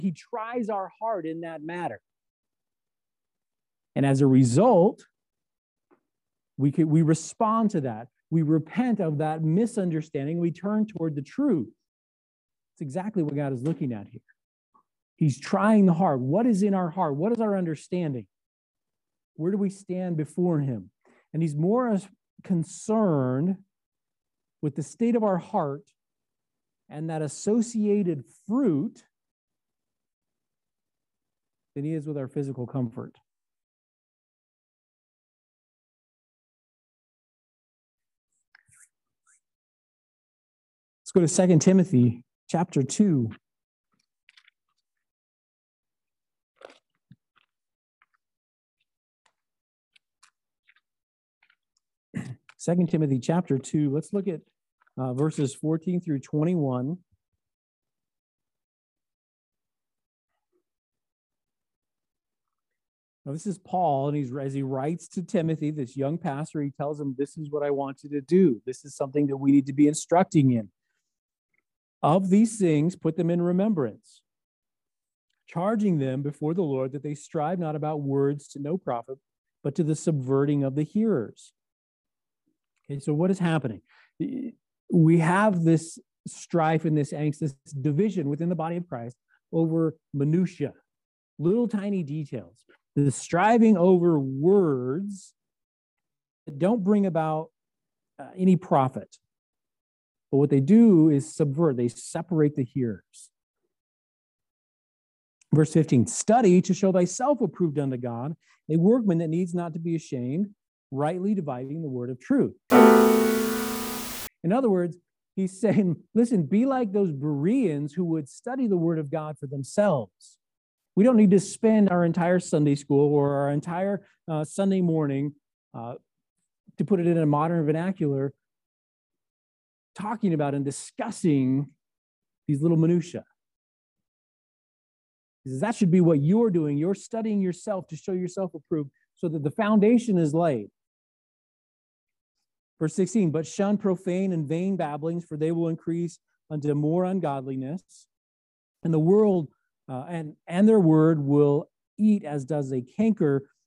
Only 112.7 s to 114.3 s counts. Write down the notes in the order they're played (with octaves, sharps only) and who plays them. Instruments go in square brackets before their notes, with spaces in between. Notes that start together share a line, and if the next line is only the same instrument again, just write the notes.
[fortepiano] A3 B3 F#4 G4 A#4